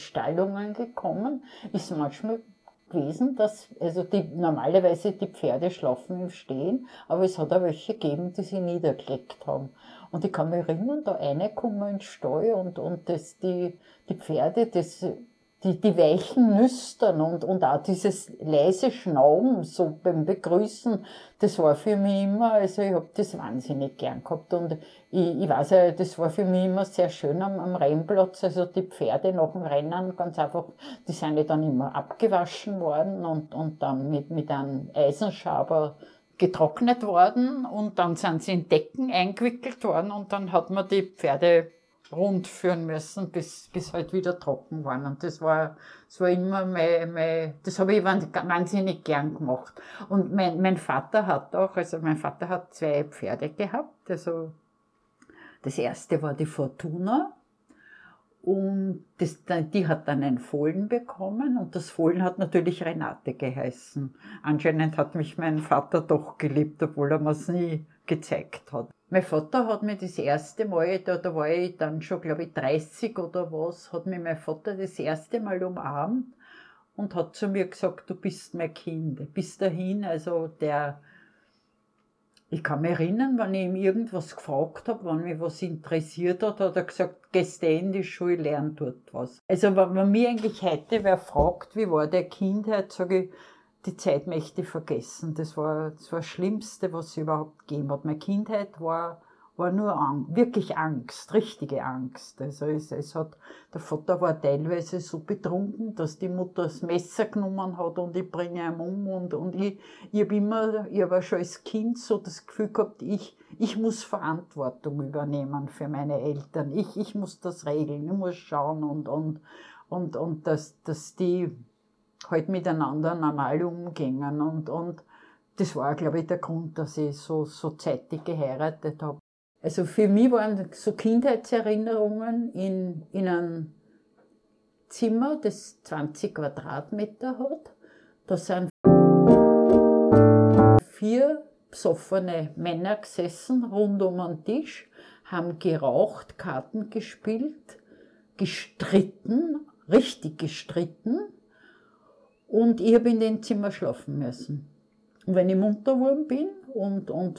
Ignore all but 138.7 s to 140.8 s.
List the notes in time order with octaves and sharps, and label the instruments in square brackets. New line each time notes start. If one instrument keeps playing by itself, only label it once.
[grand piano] D3 F3 C4 G4 D5
A#3 D#4 G4
A#3 D#4 G4
A2 A3 D4
A2 A3 D4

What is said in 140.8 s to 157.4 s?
vier besoffene Männer gesessen rund um einen Tisch, haben geraucht, Karten gespielt, gestritten, richtig gestritten und ich habe in dem Zimmer schlafen müssen. Und wenn ich munter geworden bin und, und